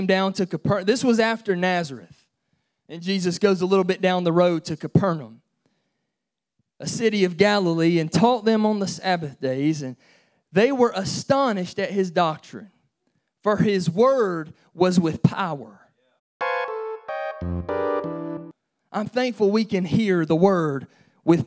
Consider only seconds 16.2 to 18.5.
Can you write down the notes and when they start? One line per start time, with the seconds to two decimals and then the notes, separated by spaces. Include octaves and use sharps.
16.41 B4 C5 F5 G#5 A5 C#6
16.68 A4
17.08 C#5 D#5 G5
17.41 F2
17.69 D4 G4 G#4 A#4 B4 D5
18.04 E3 D4